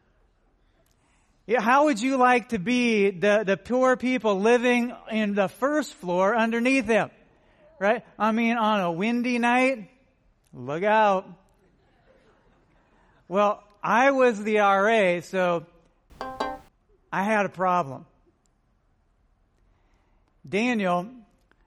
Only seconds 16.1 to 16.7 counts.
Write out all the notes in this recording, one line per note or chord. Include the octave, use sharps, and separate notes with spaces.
C4
C4 D4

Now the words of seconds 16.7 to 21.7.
I had a problem. Daniel,